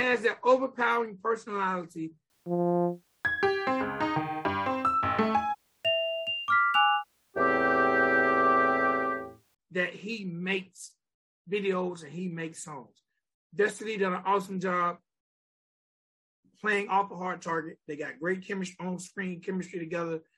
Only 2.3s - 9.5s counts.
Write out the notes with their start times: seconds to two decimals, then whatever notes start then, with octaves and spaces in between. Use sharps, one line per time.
2.47 F3
3.25 G#6
3.43 G4
3.67 C4
3.81 C#2
4.00 D#4
4.16 D#3
4.45 G2
4.66 C4
4.85 E6
5.03 A1
5.19 A3
5.35 G#5
5.85 E5 F7
6.27 F7
6.48 D6 F6 B6
6.74 G#5 D6 E6 F#6 F7
7.36 E2 A2 C4 G4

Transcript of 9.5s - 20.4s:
that he makes videos and he makes songs. Destiny done an awesome job playing off a hard target. They got great chemistry on screen chemistry together.